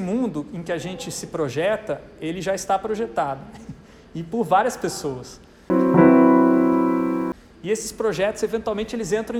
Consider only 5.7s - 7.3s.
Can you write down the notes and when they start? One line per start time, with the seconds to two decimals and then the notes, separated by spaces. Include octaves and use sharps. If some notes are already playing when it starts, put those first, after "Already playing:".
Already playing: F#3 C4 E4 B4
5.94 F#3 C4 E4 B4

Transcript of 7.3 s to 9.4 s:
E esses projetos eventualmente eles entram